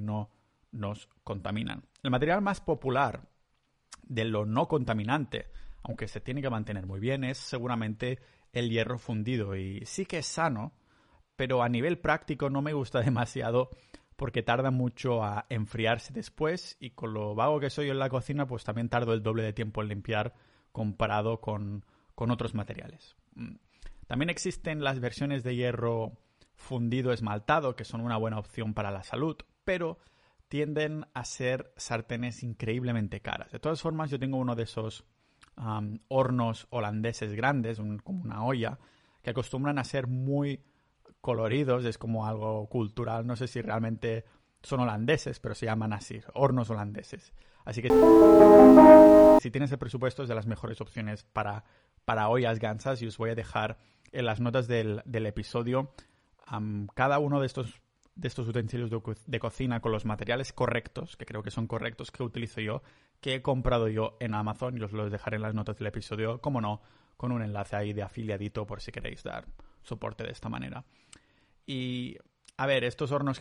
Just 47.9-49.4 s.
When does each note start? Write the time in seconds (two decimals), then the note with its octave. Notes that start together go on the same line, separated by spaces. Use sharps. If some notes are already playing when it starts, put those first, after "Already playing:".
Already playing: C4 A4
48.02 E4
48.21 G#3
48.39 G#3
48.58 C4
48.77 D#4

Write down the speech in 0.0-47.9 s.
no nos contaminan. El material más popular de lo no contaminante, aunque se tiene que mantener muy bien, es seguramente el hierro fundido. Y sí que es sano, pero a nivel práctico no me gusta demasiado porque tarda mucho a enfriarse después y con lo vago que soy en la cocina, pues también tardo el doble de tiempo en limpiar comparado con, otros materiales. Mm. También existen las versiones de hierro fundido esmaltado, que son una buena opción para la salud, pero tienden a ser sartenes increíblemente caras. De todas formas, yo tengo uno de esos hornos holandeses grandes, como una olla, que acostumbran a ser muy coloridos, es como algo cultural, no sé si realmente son holandeses, pero se llaman así, hornos holandeses. Así que